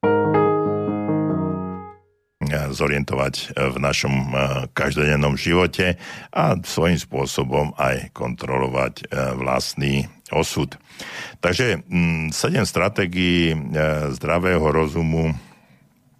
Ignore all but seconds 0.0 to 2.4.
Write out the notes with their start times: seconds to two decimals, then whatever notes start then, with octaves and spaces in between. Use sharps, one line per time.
0.03 G#2 A#4
0.25 D#3
0.34 G#4
0.45 D#3
0.66 G#2
0.87 G#2
1.08 D#3
1.29 F#2